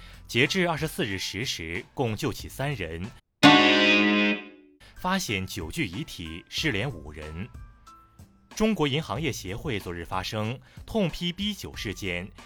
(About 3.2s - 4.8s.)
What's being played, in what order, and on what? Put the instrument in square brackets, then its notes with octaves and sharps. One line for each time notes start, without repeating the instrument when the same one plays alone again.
[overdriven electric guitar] G#3 D#4 [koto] D4 F#4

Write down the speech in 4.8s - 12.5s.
发现九具遗体，失联五人。中国银行业协会昨日发声，痛批 B 九事件，